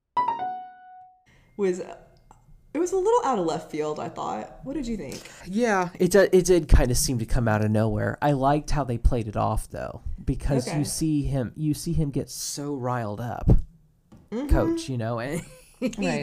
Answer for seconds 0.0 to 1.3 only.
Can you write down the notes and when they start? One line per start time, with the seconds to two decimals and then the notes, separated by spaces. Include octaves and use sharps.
0.17 B5
0.28 A#5
0.39 F#5